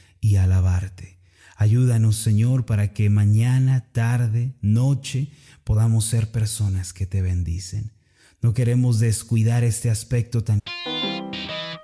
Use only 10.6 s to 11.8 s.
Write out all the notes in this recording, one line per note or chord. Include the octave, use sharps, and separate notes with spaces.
F4
D#3 B3
E3 G3 C4
D#4 G4
E3 D#5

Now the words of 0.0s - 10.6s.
y alabarte. Ayúdanos, Señor, para que mañana, tarde, noche podamos ser personas que te bendicen. No queremos descuidar este aspecto tan